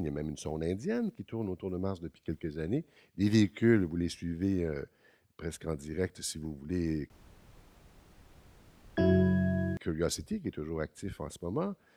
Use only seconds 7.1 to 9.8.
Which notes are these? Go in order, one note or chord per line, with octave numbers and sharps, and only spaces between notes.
F#2 C#3 F#3 E4 G#6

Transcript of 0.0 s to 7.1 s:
Il y a même une sonde indienne qui tourne autour de Mars depuis quelques années. Les véhicules, vous les suivez presque en direct, si vous voulez.